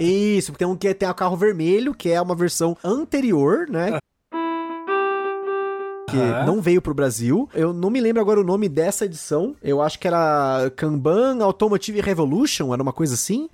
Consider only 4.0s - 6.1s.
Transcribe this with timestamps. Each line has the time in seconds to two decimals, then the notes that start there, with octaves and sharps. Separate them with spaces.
4.33 E4
4.88 G4
5.44 G4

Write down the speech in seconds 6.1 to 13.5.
que não veio pro Brasil. Eu não me lembro agora o nome dessa edição, eu acho que era Kanban Automotive Automotive Revolution, era uma coisa assim.